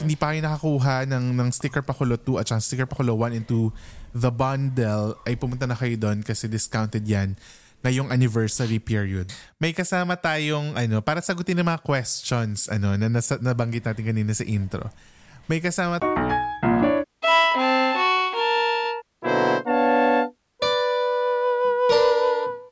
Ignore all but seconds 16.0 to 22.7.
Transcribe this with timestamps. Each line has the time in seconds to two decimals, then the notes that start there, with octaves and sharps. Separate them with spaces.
16.02 D#4 F#4 C#6
16.16 B1
16.29 G#5 G#6
16.63 C2 A#2 F3
16.80 D4 E4 C#5 D5
17.23 E5 B5
17.57 C4 A5
17.96 F#4
18.35 A#4 A5
19.24 B2 D3 F#3 A#3 E4 C5
19.67 B3 D4 C#5 F5 A5
20.62 B4 D5
21.89 D4 A#4